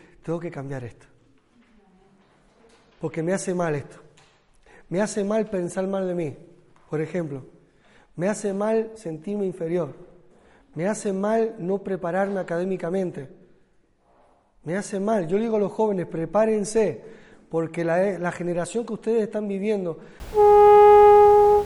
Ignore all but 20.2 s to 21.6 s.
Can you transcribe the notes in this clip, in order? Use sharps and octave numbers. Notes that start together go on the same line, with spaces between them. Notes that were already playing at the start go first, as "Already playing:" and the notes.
G#4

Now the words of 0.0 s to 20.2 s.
tengo que cambiar esto. Porque me hace mal esto. Me hace mal pensar mal de mí, por ejemplo. Me hace mal sentirme inferior. Me hace mal no prepararme académicamente. Me hace mal. Yo le digo a los jóvenes, prepárense, porque la, generación que ustedes están viviendo